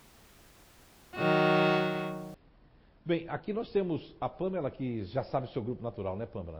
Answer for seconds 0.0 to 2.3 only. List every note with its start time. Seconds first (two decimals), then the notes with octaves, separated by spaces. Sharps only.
1.16 D#3 F#3 F#4